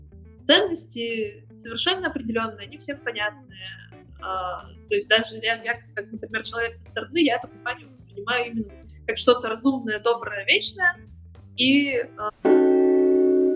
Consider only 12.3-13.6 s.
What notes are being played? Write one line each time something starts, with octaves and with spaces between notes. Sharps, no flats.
C#4 D#4 F#4 G4 A4